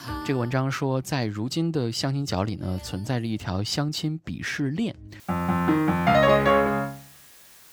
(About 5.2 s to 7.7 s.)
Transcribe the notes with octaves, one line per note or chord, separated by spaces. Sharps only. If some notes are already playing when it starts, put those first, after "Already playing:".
F2
F2
D#3
F2
C#2 F5
D#5
C#5
G#3 D#5
C#3 C#5
C#3